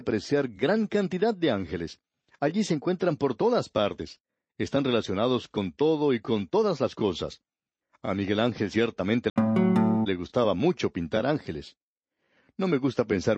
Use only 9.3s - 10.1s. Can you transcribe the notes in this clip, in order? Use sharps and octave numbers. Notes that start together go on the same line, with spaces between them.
A2
F#3
A2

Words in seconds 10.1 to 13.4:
le gustaba mucho pintar ángeles. No me gusta pensar